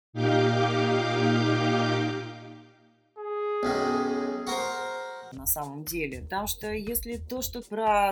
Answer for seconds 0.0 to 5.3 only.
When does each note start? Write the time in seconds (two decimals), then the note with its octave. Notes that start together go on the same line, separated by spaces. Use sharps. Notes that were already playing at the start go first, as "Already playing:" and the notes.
0.13 A#2 D#4 G4 F5 D6 G6
3.18 G#4
3.63 B1 F#2 D#3
4.47 F#4 A#4 C5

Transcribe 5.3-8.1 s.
на самом деле. Потому что если то, что про